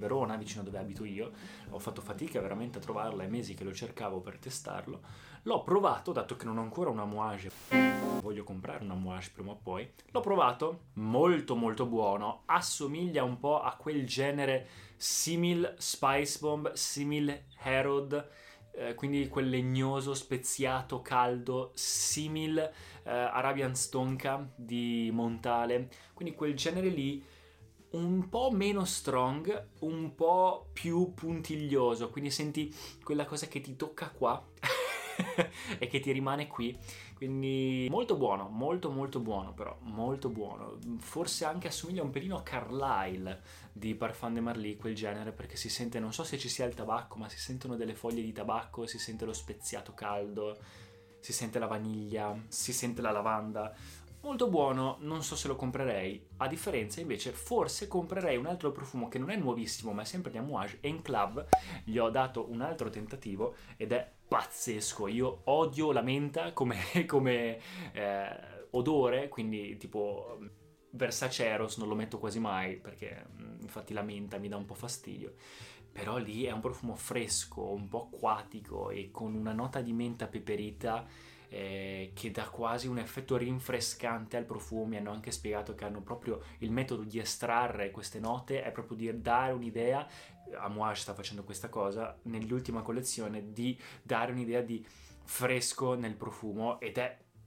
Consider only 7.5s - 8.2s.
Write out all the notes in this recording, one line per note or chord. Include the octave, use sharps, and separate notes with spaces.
B2 G#3 C4 C#4 F4
B2 G#3 C#4 F4